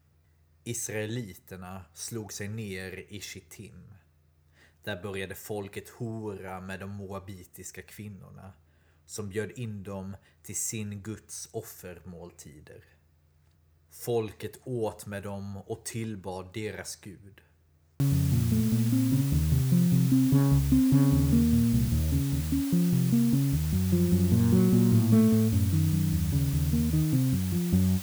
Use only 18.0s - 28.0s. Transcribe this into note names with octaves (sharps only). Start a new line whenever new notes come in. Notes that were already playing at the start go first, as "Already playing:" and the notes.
Already playing: C#3
F2
A#2
A3
A#2
C4
C#3
D#2
C3
F3
C3
C4
C#3
C#2
C4
C#3
D#2
A#3
A#2
C2
D#2
C#3
D#2
C#4
F3
C3
A#3
C#3
D#2
F#2
F3
F#2
A#2
F#3
A#2
A2
A3
A2
F#2
D#3
F#2
D#2
C#3
D#2
A#3
D#3
C3
F#2
F3
F#2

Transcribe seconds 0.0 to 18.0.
Israeliterna slog sig ner i Shittim. Där började folket hora med de moabitiska kvinnorna som bjöd in dem till sin Guds offermåltider. Folket åt med dem och tillbad deras Gud.